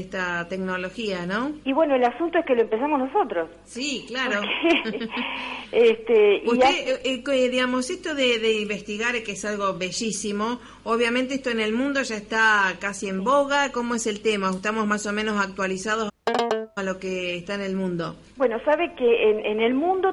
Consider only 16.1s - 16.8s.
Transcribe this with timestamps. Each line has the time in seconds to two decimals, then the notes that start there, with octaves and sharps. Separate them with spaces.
16.27 A#3
16.34 B3
16.39 A#3
16.51 A3